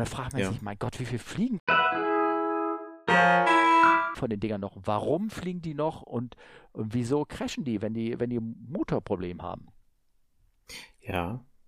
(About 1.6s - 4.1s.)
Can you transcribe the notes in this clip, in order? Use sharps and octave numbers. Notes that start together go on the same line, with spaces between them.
B4 E5 F#5
E4 G#4
F3 A#4 C#5 G#5
E4
D6 F6